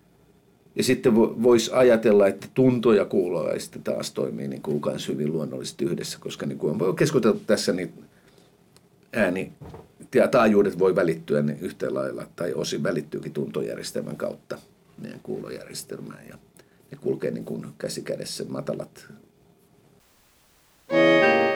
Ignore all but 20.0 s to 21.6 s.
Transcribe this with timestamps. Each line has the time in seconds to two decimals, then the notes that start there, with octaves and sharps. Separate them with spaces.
20.90 E2 C#3 C#5 D#5
21.22 C#2 A2 A#3 G4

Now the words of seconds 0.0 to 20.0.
Ja sitten voisi ajatella, että tunto ja kuulo sitten taas toimii niin kuin kanssa hyvin luonnollisesti yhdessä, koska niin kuin on keskusteltu tässä, niin ääni ja taajuudet voi välittyä niin yhtä lailla, tai osin välittyykin tuntojärjestelmän kautta meidän kuulojärjestelmään. Ja ne kulkee niin kuin käsi kädessä matalat